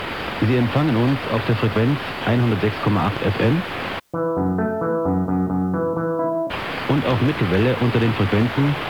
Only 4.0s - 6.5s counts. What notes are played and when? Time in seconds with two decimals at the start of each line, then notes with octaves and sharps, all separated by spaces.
4.14 E3
4.37 F#2
4.58 A3
4.81 E3
5.05 F#2
5.28 F#2
5.50 F#2
5.74 E3
5.96 E3
6.19 E4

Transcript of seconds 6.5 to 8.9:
und auf Mittelwelle unter den Frequenzen